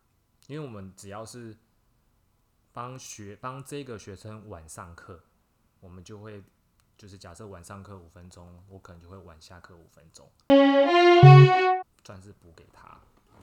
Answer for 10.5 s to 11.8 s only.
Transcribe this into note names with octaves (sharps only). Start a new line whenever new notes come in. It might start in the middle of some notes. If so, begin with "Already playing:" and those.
Already playing: C#4
F4
C#3 F#4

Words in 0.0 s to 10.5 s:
因为我们只要是帮学帮这个学生晚上课，我们就会就是假设晚上课五分钟，我可能就会晚下课五分钟，